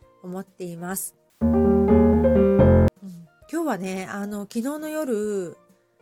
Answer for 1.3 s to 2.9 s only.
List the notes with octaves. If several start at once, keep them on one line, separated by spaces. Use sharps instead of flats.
D#2
G4
G3
D#2 G#4
D#2
C5
G3
F1 C5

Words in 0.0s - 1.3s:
思っています。